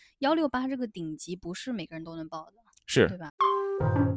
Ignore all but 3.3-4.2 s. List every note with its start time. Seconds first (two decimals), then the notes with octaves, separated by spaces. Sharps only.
3.41 G4 C6
3.80 G2 A#2 D#3 C5
3.96 C#4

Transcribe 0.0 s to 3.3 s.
幺六八这个顶级不是每个人都能报的，是对吧？